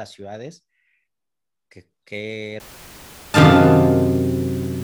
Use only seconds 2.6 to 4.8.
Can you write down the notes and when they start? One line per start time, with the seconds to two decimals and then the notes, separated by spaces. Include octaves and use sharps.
3.34 F#2 C3 D#3 F5 A5